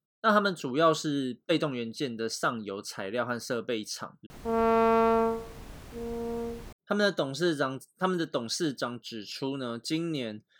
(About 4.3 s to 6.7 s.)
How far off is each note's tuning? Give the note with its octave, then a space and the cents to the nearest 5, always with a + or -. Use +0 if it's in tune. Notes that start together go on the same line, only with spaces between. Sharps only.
A#3 -45
A#3 +0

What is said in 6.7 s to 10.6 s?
他们的董事长，他们的董事长指出呢，今年